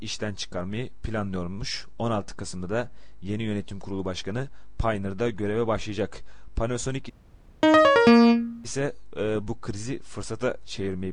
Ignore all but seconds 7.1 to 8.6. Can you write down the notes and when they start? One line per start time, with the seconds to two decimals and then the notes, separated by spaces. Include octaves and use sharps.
7.63 D#4
7.74 D#5
7.85 C#5
7.96 A#4
8.07 A#3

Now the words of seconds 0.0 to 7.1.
işten çıkarmayı planlıyormuş. 16 Kasım'da da yeni yönetim kurulu başkanı Pioneer'da göreve başlayacak. Panasonic